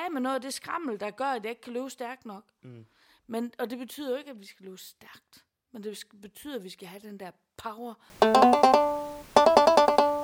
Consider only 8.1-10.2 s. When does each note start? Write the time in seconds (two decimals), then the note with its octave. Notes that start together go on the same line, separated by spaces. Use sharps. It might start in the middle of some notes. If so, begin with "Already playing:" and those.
8.22 A3
8.35 C4
8.42 B3
8.53 D4
8.63 C4
8.74 D4
9.36 D4
9.46 E4
9.57 D4
9.67 E4
9.77 D4
9.88 D4
9.98 D4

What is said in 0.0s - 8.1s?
af med noget af det skrammel, der gør, at jeg ikke kan løbe stærkt nok. Mm. Men, og det betyder jo ikke, at vi skal løbe stærkt. Men det betyder, at vi skal have den der power